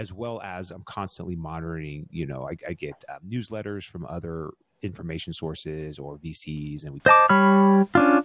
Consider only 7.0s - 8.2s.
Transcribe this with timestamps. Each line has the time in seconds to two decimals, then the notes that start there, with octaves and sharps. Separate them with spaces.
7.06 C5 D#5 A5 D6
7.29 G3 C#5 B5 F6
7.95 C#4 D4 F4